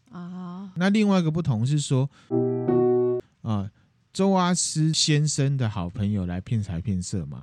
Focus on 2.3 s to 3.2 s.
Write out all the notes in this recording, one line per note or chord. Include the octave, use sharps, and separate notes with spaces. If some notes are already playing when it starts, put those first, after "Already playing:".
Already playing: B2 E4 G4
B2 F#4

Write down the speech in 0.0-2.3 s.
啊，那另外一个不同是说